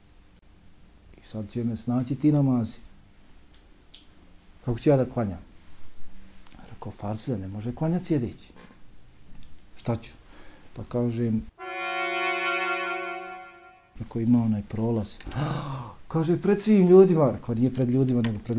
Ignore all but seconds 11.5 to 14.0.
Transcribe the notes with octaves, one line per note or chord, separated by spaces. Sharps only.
F#3 F4 F#4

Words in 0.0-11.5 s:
I sad će me snaći ti namazi. Kako ću ja da klanjam? Rekao, farse, ne može klanjati sjedeći. Šta ću? Pa kažem,